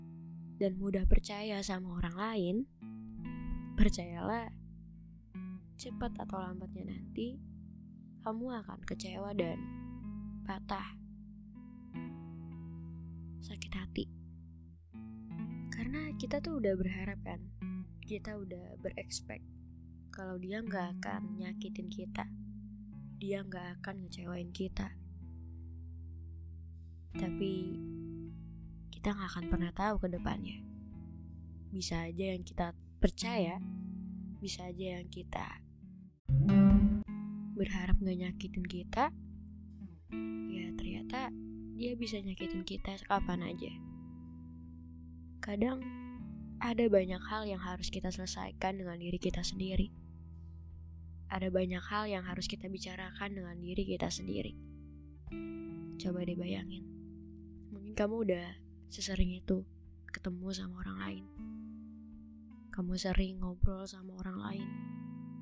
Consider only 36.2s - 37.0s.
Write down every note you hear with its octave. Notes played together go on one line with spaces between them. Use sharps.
C3
G#3
G3
G#3